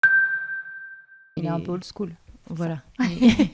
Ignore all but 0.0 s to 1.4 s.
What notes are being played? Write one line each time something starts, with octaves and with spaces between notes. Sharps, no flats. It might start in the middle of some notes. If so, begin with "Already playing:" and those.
G6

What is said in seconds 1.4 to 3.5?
Il, est un peu old school. Voilà.